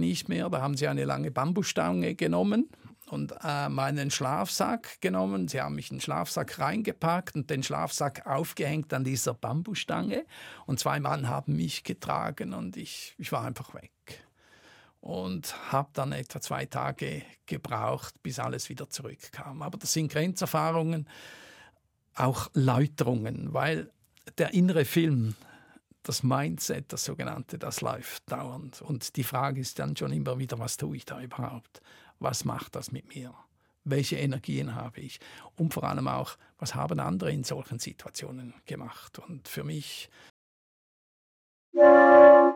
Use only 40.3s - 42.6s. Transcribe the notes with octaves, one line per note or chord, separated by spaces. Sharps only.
C#4 F4 D5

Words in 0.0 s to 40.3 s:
nicht mehr, da haben sie eine lange Bambusstange genommen und äh, meinen Schlafsack genommen. Sie haben mich in den Schlafsack reingepackt und den Schlafsack aufgehängt an dieser Bambusstange. Und zwei Mann haben mich getragen und ich, ich war einfach weg. Und habe dann etwa zwei Tage gebraucht, bis alles wieder zurückkam. Aber das sind Grenzerfahrungen, auch Läuterungen, weil der innere Film das Mindset, das sogenannte, das läuft dauernd. Und die Frage ist dann schon immer wieder, was tue ich da überhaupt? Was macht das mit mir? Welche Energien habe ich? Und vor allem auch, was haben andere in solchen Situationen gemacht? Und für mich